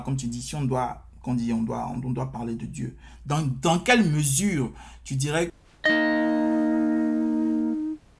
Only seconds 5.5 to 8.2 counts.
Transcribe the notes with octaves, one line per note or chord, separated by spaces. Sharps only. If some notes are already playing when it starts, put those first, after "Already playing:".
A#3 D#4 D#5